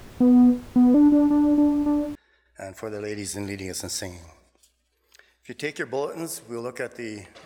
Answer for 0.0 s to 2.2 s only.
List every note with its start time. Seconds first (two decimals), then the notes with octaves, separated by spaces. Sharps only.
0.20 B3
0.76 B3
0.94 D4
1.12 D4
1.30 D4
1.58 D4
1.86 D4